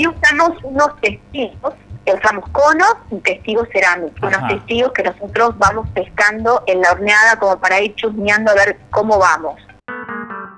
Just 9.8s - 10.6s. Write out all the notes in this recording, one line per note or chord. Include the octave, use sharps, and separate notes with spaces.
A3 B3
G#3 A#3
G3 A3